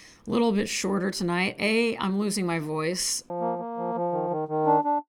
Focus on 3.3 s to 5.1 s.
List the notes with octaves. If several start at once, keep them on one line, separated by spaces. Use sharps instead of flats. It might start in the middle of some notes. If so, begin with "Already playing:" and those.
Already playing: F3
A#3
A#3
F3
F3
D#3
D#3
D#3
D4
D4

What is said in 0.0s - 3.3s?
A little bit shorter tonight. A, I'm losing my voice.